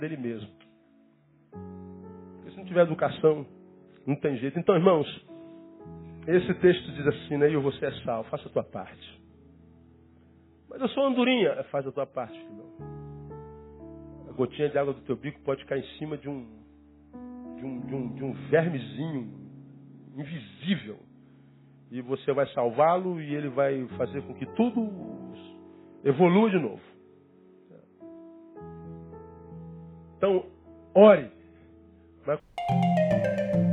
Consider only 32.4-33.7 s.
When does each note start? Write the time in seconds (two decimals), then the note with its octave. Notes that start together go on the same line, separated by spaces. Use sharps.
32.58 F5
32.68 C3 F3 G5
32.83 F5
32.97 D#5
33.11 A2 G3 D5
33.24 C5
33.38 D5
33.53 A2 F3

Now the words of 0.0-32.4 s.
é ele mesmo. Porque se não tiver educação, não tem jeito. Então, irmãos, esse texto diz assim, né? Eu você é sal, faça a tua parte. Mas eu sou andorinha, é, faz a tua parte, filhão. A gotinha de água do teu bico pode cair em cima de um, de um, de um, de um vermezinho invisível e você vai salvá-lo e ele vai fazer com que tudo evolua de novo. Então, ore. Mas